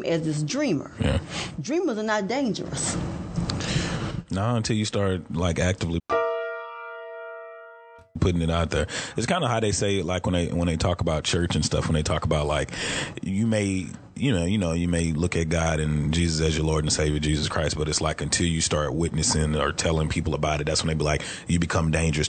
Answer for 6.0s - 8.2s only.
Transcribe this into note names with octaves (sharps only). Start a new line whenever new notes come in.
A#4 E5 D6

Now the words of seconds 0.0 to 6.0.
as this dreamer. Yeah. Dreamers are not dangerous. No, until you start like actively